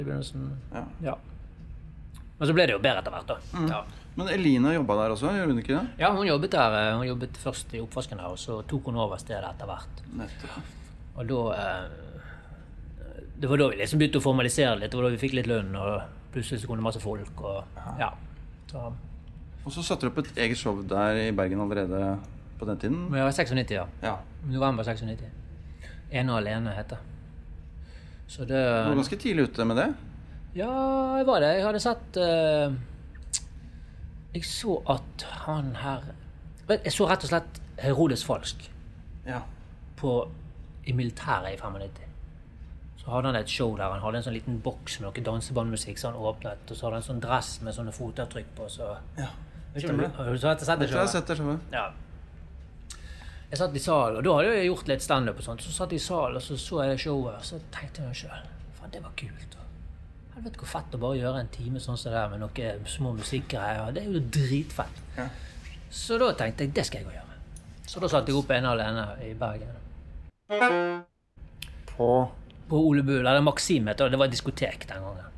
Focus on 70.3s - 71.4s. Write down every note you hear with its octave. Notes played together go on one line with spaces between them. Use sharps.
G#3
B3
F3